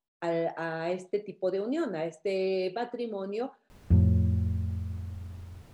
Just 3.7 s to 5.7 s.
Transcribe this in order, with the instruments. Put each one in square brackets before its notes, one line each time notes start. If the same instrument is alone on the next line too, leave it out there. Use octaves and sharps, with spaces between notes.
[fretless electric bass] F2 A2